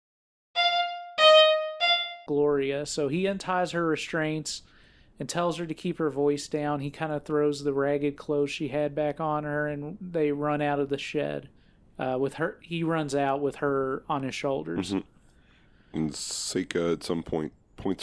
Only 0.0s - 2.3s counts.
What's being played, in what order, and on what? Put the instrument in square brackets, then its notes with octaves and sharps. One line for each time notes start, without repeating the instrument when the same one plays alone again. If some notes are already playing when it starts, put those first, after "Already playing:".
[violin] F5
D#5
F5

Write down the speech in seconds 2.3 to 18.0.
Gloria. So he unties her restraints and tells her to keep her voice down. He kind of throws the ragged clothes she had back on her, and they run out of the shed. Uh, with her, he runs out with her on his shoulders. And Seka at some point points